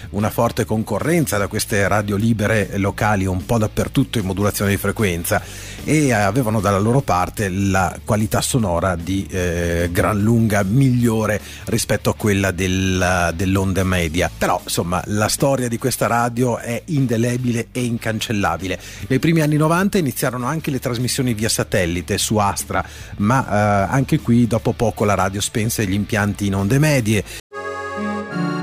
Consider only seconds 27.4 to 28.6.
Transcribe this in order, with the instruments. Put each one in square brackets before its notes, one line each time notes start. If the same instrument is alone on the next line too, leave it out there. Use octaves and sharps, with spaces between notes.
[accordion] F#2 G#4 C#5
[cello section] G#3
[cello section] D3 F3 [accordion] F#4 F6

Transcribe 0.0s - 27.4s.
una forte concorrenza da queste radio libere locali un po' dappertutto in modulazione di frequenza e avevano dalla loro parte la qualità sonora di eh, gran lunga migliore rispetto a quella del, dell'onda media. Però insomma la storia di questa radio è indelebile e incancellabile. Nei primi anni 90 iniziarono anche le trasmissioni via satellite su Astra, ma eh, anche qui dopo poco la radio spense gli impianti in onde medie,